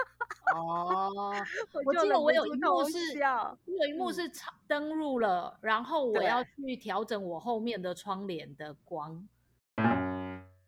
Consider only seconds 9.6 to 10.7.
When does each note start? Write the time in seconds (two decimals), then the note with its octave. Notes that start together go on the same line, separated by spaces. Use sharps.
9.78 A2
9.84 A#2
9.91 F#2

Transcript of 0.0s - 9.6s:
哦，我记得我有一幕是，有一幕是登录了，然后我要去调整我后面的窗帘的光。